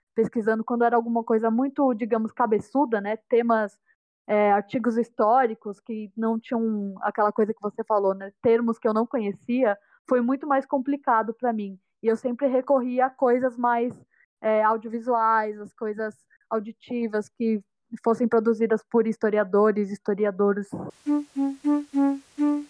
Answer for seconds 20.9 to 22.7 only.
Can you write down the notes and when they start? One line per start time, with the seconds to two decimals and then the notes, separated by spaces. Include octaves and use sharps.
21.06 D4
21.36 C#4
21.65 D4
21.94 C#4
22.38 D4